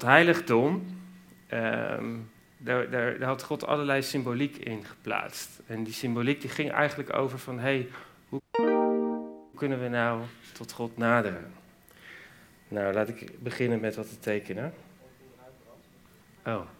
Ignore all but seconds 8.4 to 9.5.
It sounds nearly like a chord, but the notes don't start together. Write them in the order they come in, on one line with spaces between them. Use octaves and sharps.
A#4 A#3 D#4 G4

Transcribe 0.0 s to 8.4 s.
heiligdom, um, daar, daar, daar, had God allerlei symboliek in geplaatst. En die symboliek die ging eigenlijk over van, hé, hey, hoe